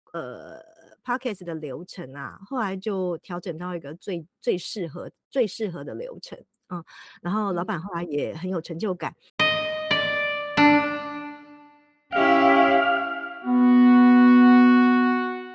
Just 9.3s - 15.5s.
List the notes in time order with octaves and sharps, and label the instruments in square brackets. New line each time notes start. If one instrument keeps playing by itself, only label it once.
[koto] D#5
D5
D4
[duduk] C#4 [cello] E4 G4 [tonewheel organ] F5
[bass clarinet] B3 [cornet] F#4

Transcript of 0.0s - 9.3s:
呃，Podcast 的流程啊，后来就调整到一个最最适合、最适合的流程，嗯，然后老板后来也很有成就感，